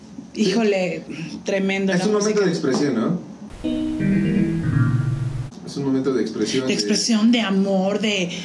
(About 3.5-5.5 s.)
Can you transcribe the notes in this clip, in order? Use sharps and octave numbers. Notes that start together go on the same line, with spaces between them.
B3 D#4
D#3 G3
E3 G#3
G3 A#3
E3 G#3
B2 D#3
A#2 C#3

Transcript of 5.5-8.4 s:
Es un momento de expresión. de expresión, de amor, de,